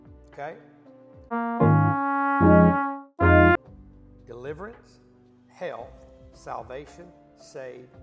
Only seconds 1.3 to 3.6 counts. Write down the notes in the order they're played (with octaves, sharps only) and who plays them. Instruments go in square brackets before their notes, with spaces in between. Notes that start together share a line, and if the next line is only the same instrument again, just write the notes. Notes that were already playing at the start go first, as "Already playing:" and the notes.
Already playing: [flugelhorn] A#3
[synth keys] G#2 D#3 A#3 F4 [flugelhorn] C#4
[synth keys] F2 F3 G#3 D#4
[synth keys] F2 F3 G#3 D#4 [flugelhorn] F4